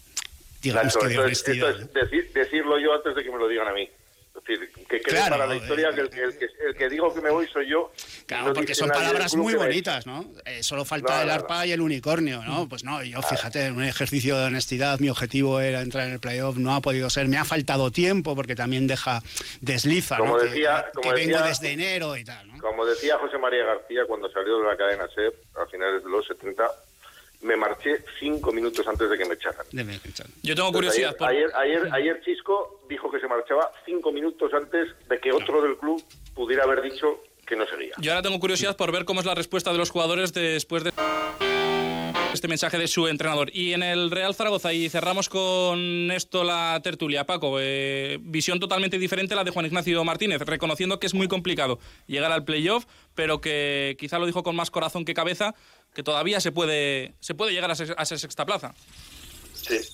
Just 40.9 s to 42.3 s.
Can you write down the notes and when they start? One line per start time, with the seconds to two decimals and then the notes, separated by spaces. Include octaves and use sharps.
40.98 D3 F3 D#4
41.41 E2 G4
42.15 G#2 B2 F3 D4 C#5